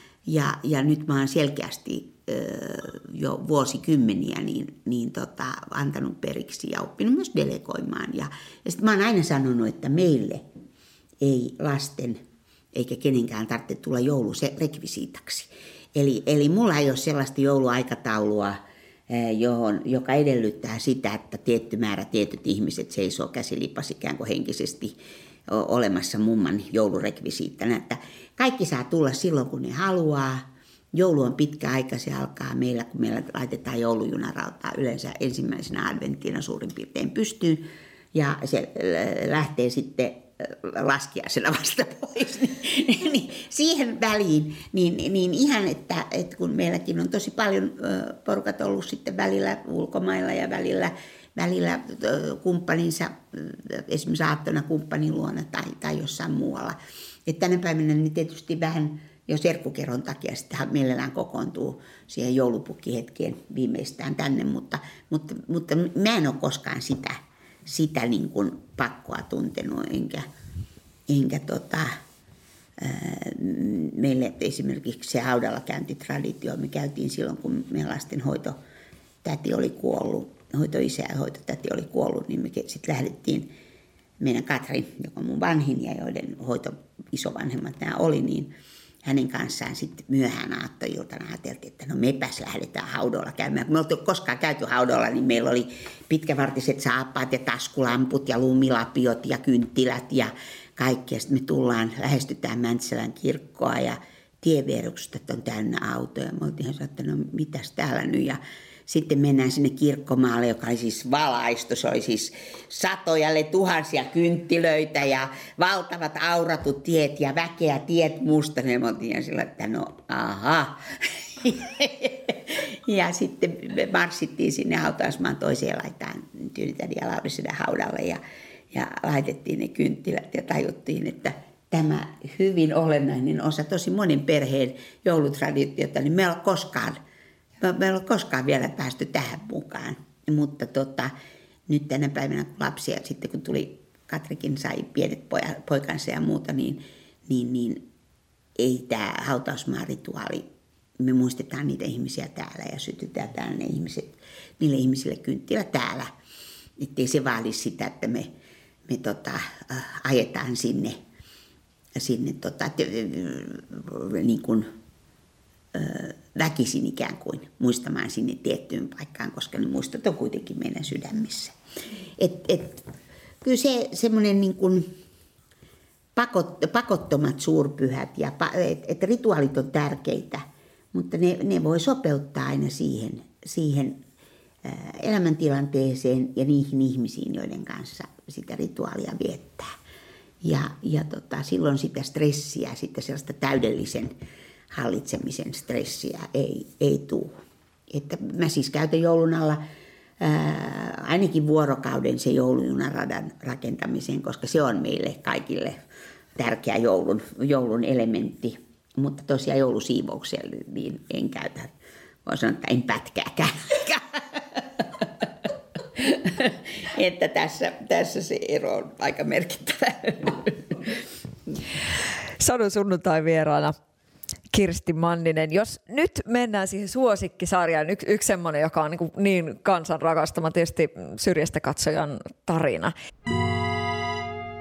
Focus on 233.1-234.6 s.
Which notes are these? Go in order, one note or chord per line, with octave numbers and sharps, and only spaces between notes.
G2 A#2 E3 A#3 F#4 G#4 F5 B5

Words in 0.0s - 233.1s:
Ja, ja nyt mä oon selkeästi jo vuosikymmeniä niin, niin tota, antanut periksi ja oppinut myös delegoimaan. Ja, ja sitten mä oon aina sanonut, että meille ei lasten eikä kenenkään tarvitse tulla joulu rekvisiitaksi. Eli, eli mulla ei ole sellaista jouluaikataulua, johon, joka edellyttää sitä, että tietty määrä tietyt ihmiset seisoo käsilipas ikään kuin henkisesti olemassa mumman joulurekvisiittana. Että kaikki saa tulla silloin, kun ne haluaa– Joulu on pitkä aika, se alkaa meillä, kun meillä laitetaan joulujunarautaa yleensä ensimmäisenä adventtina suurin piirtein pystyyn. Ja se lähtee sitten laskiaisena vasta pois. Niin, niin, siihen väliin, niin, niin ihan, että, että kun meilläkin on tosi paljon porukat ollut sitten välillä ulkomailla ja välillä, välillä kumppaninsa, esimerkiksi aattona kumppanin luona tai, tai jossain muualla. Että tänä päivänä niin tietysti vähän jo serkkukeron takia sitten mielellään kokoontuu siihen joulupukkihetkeen viimeistään tänne, mutta, mutta, mutta mä en ole koskaan sitä, sitä niin kuin pakkoa tuntenut, enkä, enkä tota, meille esimerkiksi se haudalla käyntitraditio, me käytiin silloin, kun meidän lastenhoito täti oli kuollut, hoitoisä ja hoitotäti oli kuollut, niin me sitten lähdettiin meidän Katri, joka on mun vanhin ja joiden hoito isovanhemmat nämä oli, niin hänen kanssaan sitten myöhään aattoiltana ajateltiin, että no mepäs lähdetään haudolla käymään. Kun me oltiin koskaan käyty haudolla, niin meillä oli pitkävartiset saappaat ja taskulamput ja lumilapiot ja kynttilät ja kaikki. Sitten me tullaan, lähestytään Mäntsälän kirkkoa ja tieverukset on täynnä autoja. Me oltiin ihan että no mitäs täällä nyt. Ja sitten mennään sinne kirkkomaalle, joka oli siis valaistu. Se oli siis satoja, tuhansia kynttilöitä ja valtavat auratut tiet ja väkeä tiet musta. Ne oltiin sillä, että no aha. ja sitten me marssittiin sinne hautausmaan toiseen laitaan Tyynitädi ja Lauriseden haudalle ja, ja laitettiin ne kynttilät ja tajuttiin, että tämä hyvin olennainen osa tosi monen perheen joulutraditiota, niin me ei ole koskaan– me ei ole koskaan vielä päästy tähän mukaan. Mutta tota, nyt tänä päivänä kun lapsia, sitten kun tuli, Katrikin sai pienet poja, poikansa ja muuta, niin, niin, niin ei tämä hautausmaarituaali, me muistetaan niitä ihmisiä täällä ja sytytään täällä ne ihmiset, niille ihmisille kynttilä täällä. Että ei se vaadi sitä, että me, me tota, äh, ajetaan sinne, sinne tota, niin kuin, väkisin ikään kuin muistamaan sinne tiettyyn paikkaan, koska ne muistot on kuitenkin meidän sydämissä. Et, et, kyllä se semmoinen niin kuin pakot, pakottomat suurpyhät ja et, et rituaalit on tärkeitä, mutta ne, ne voi sopeuttaa aina siihen, siihen elämäntilanteeseen ja niihin ihmisiin, joiden kanssa sitä rituaalia viettää. Ja, ja tota, silloin sitä stressiä, sitten sellaista täydellisen hallitsemisen stressiä ei, ei tule. Että mä siis käytän joulun alla ää, ainakin vuorokauden se joulujunaradan rakentamiseen, koska se on meille kaikille tärkeä joulun, joulun elementti. Mutta tosiaan joulusiivouksella niin en käytä, voin sanoa, että en pätkääkään. että tässä, tässä se ero on aika merkittävä. Sadun sunnuntai vieraana Kirsti Manninen. Jos nyt mennään siihen suosikkisarjaan, y- yksi semmoinen, joka on niin, niin kansan rakastama, tietysti syrjästä katsojan tarina.